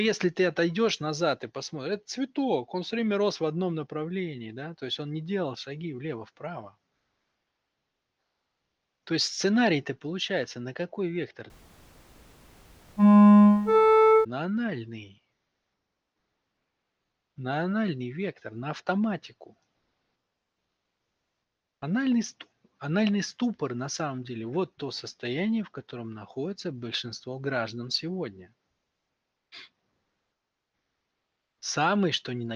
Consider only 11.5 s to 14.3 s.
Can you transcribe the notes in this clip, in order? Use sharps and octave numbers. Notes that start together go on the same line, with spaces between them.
G#3
A4